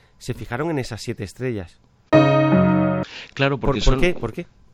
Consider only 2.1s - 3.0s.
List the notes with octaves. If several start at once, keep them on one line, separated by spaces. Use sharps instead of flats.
C#3 D#4 D#5
F#2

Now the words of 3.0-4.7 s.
Claro, porque ¿Por, qué? ¿Por qué?